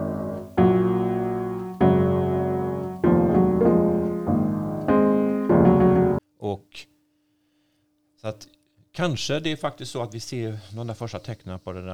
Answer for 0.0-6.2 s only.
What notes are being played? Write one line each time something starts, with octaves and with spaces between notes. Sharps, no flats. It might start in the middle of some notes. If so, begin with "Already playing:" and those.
Already playing: G#1 F#2 D#3
A#1 A#2 F#3
G#1 F#2 C#3 F#3
F1 D#2 D#3 F3
G#3
F#3
A#3
F3 G#3
A#1 G#2 D#3
G#3 C4
F1 D#2 C#3 F3 G#3
F#3
F#3
F#3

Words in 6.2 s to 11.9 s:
Och så att kanske det är faktiskt så att vi ser de där första tecknen på det där